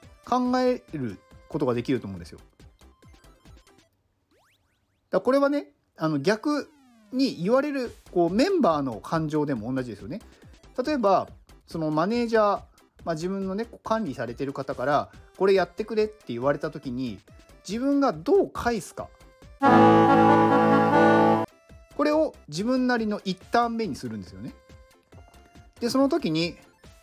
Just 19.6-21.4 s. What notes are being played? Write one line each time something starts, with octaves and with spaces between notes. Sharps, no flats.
C#4
A2 E3 B3
A2 E3 C#4
D4
A2 E3 C#4
C#4
A2 E3 D4